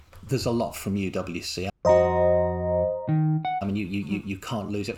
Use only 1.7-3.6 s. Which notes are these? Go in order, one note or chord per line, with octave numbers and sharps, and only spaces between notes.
F2 F#4 C5 D#5 A#5
D#3
F#5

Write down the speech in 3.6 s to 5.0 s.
I mean, you, you, you, you can't lose it.